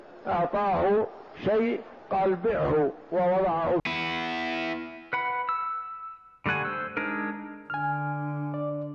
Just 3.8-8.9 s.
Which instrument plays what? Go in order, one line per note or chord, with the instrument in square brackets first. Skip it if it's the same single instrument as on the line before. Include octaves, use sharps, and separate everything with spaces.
[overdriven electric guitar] B3 E4
[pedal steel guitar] B4 F#5 B5
E6
D3 G3 A3 F#5 G#5
C5 E6
G#3 D4 D#4 A#4
[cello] D3 [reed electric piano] G#5 F6
[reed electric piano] D5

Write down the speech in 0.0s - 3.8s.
أعطاه شيء قال بعه ووضعه